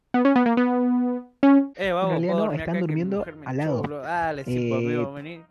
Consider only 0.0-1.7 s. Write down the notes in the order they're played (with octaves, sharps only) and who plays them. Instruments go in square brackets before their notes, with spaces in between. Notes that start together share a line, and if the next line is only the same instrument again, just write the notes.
[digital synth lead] B3
C#4
B3
A#3
B3
C#4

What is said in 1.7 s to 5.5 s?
eh, vamos, En no, están acá, durmiendo al lado. Dale, sí, pues, Eh, amigo, vení,